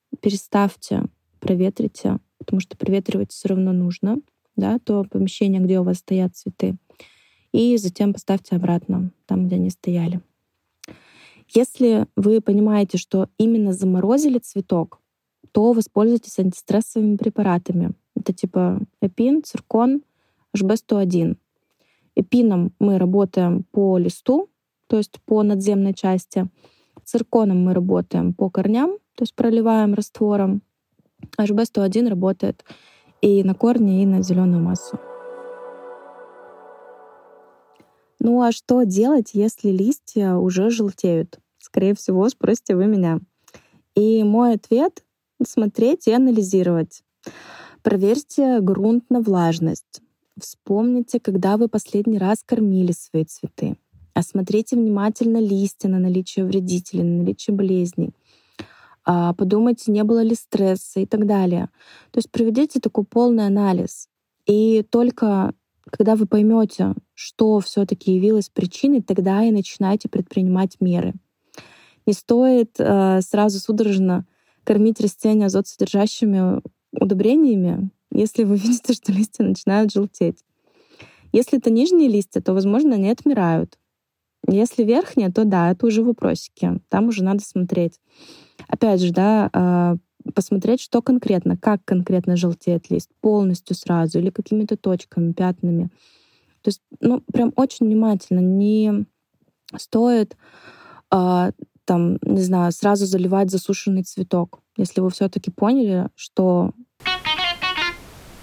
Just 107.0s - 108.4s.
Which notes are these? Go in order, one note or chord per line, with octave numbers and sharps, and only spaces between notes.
F#4
D#4
F#4
F4
F#4
D#4
F4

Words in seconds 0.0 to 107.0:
переставьте, проветрите, потому что проветривать все равно нужно, да, то помещение, где у вас стоят цветы. И затем поставьте обратно там, где они стояли. Если вы понимаете, что именно заморозили цветок, то воспользуйтесь антистрессовыми препаратами. Это типа эпин, циркон, HB101. Эпином мы работаем по листу, то есть по надземной части. Цирконом мы работаем по корням, то есть проливаем раствором. HB101 работает и на корни, и на зеленую массу. Ну а что делать, если листья уже желтеют? Скорее всего, спросите вы меня. И мой ответ— смотреть и анализировать. Проверьте грунт на влажность. Вспомните, когда вы последний раз кормили свои цветы. Осмотрите внимательно листья на наличие вредителей, на наличие болезней. А, подумайте, не было ли стресса и так далее. То есть проведите такой полный анализ. И только когда вы поймете, что все-таки явилось причиной, тогда и начинайте предпринимать меры. Не стоит э, сразу судорожно кормить растения азотсодержащими удобрениями, если вы видите, что листья начинают желтеть. Если это нижние листья, то, возможно, они отмирают. Если верхние, то да, это уже вопросики. Там уже надо смотреть. Опять же, да, а, посмотреть, что конкретно, как конкретно желтеет лист, полностью сразу или какими-то точками, пятнами. То есть, ну, прям очень внимательно. Не стоит э, там, не знаю, сразу заливать засушенный цветок. Если вы все-таки поняли, что